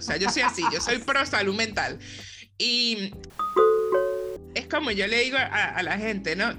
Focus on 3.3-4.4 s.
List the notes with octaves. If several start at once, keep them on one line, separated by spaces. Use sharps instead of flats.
D#6
F#4 A4 C5 D#6
F#4 C#5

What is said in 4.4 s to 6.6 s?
es como yo le digo a, a la gente, ¿no?